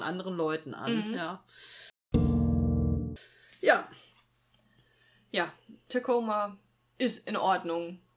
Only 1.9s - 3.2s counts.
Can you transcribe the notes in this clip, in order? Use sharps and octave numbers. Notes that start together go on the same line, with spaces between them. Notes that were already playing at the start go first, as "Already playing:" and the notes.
B1 E2 D3 A#3